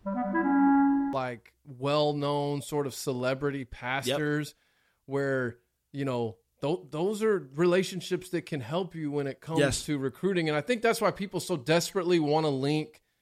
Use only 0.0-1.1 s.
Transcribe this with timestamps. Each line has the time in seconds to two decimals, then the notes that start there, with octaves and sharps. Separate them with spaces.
0.05 G3
0.15 B3
0.24 G3
0.34 E4
0.43 C#4